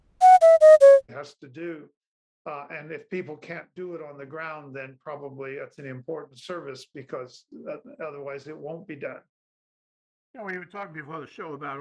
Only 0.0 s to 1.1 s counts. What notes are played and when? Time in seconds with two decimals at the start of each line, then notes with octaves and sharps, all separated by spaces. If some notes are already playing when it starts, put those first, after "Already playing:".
0.22 F#5
0.42 E5
0.61 D#5
0.81 C#5